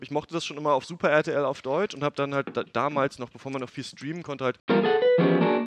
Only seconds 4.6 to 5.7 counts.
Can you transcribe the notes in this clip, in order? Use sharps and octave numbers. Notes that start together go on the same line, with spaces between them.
E2 G3 A#3 F4 A#4
G#4 A4 F#5
B4
E3 F3 G#3 B3 C#4 G4
A#3 D4 F#4 G#4 A#4